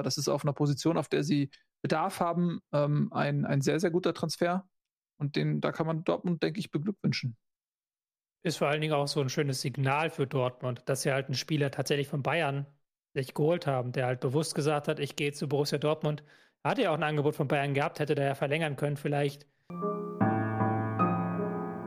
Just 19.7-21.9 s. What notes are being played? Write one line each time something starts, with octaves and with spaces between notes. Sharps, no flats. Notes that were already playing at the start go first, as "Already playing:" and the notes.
Already playing: F3 D6
G#3
A2
A2
F3 D#6
G#3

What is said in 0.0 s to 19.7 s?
Das ist auf einer Position, auf der sie Bedarf haben, ähm, ein, ein sehr, sehr guter Transfer. Und den, da kann man Dortmund, denke ich, beglückwünschen ist vor allen Dingen auch so ein schönes Signal für Dortmund, dass sie halt einen Spieler tatsächlich von Bayern sich geholt haben, der halt bewusst gesagt hat, ich gehe zu Borussia Dortmund. Er hatte ja auch ein Angebot von Bayern gehabt, hätte der ja verlängern können, vielleicht